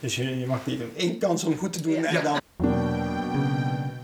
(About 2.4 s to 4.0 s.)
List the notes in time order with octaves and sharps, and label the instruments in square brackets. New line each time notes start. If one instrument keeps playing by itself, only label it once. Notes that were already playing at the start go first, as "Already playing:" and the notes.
[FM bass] E2 [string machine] B2 G5 [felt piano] F#3 A#3 D4
[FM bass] C#3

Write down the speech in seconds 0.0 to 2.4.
Dus je, je mag niet één kans om goed te doen Ja. en dan...